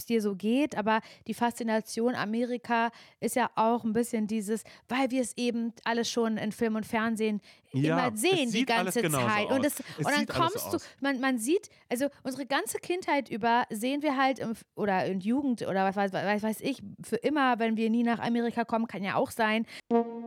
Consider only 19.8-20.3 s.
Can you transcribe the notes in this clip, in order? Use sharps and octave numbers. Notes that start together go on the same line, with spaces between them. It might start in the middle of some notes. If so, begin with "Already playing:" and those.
A#3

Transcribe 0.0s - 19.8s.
es dir so geht, aber die Faszination Amerika ist ja auch ein bisschen dieses, weil wir es eben alles schon in Film und Fernsehen Ja, immer sehen die ganze Zeit. Und, es, Es und dann kommst so du, man, man sieht, also unsere ganze Kindheit über sehen wir halt im, oder in Jugend oder was weiß, weiß, weiß ich, für immer, wenn wir nie nach Amerika kommen, kann ja auch sein.